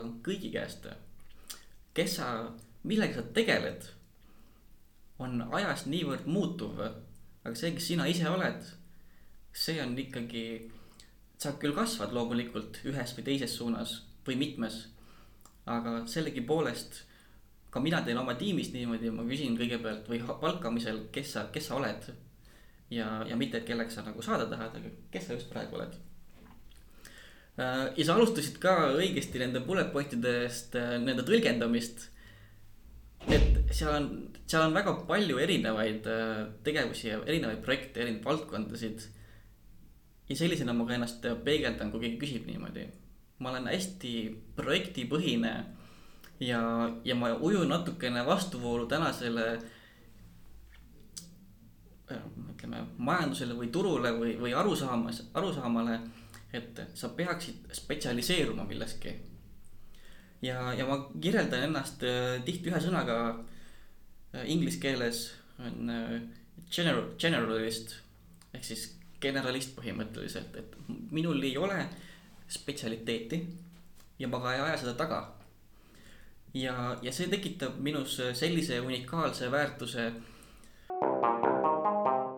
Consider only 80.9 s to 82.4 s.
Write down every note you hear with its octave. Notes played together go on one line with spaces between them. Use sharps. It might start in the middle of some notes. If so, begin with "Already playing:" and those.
Already playing: F#4
C2
A#2
C2
D#3
G#3
C3